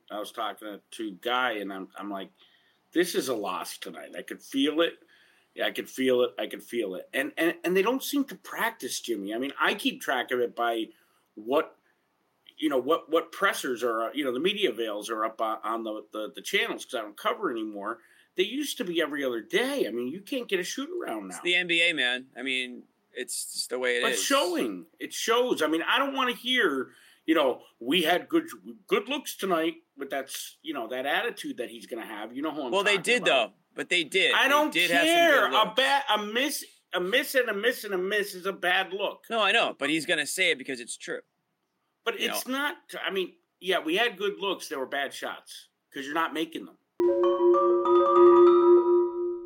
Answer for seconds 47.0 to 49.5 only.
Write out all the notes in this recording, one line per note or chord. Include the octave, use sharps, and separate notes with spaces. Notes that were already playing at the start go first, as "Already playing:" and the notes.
Already playing: F4
C#5
C#5 C#6
F4
C#5 D6
A#4
F4 D#6
C#5 D#6
D6
F4 D#6
D6
F4 D#6
F4 E6
F4
A#4